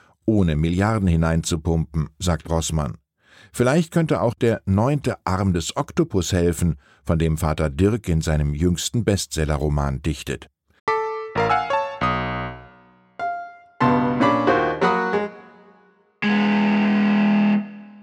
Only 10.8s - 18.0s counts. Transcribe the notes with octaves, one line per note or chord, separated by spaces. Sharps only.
A4 D6 B6
A1 A#4 F5
F5 F#5 G#5 E6
C#5 A5
B1 D#6
F5
C#2 G2 B2 B3 A5 C6
A#2 C#4 D4 B5 D6
D#2 D#3 F4 F#4 C5
F#3 A#3 F#4 F#5 B5 D#6
G#3
G#3 B3